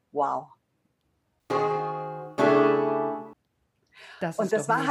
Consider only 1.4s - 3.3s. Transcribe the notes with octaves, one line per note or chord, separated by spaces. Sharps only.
D#3 F#4 G#4 C5
C#3 A3 D4 E4 G4 G#4